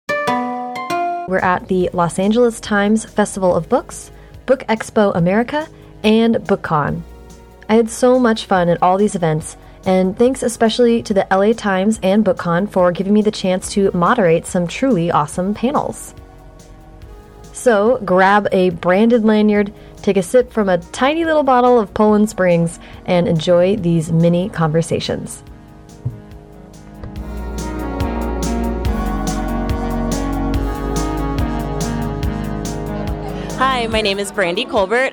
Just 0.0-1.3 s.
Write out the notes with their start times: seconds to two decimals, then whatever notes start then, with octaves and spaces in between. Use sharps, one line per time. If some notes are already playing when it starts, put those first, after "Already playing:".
0.09 D5
0.27 B3
0.75 C6
0.90 F4